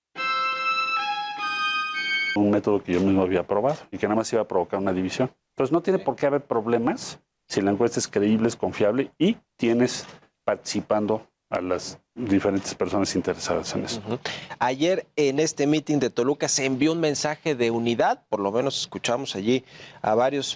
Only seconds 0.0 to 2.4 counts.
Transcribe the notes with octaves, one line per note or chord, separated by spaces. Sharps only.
C5 E6
E6
G#5
D#6 G6
G6 C#7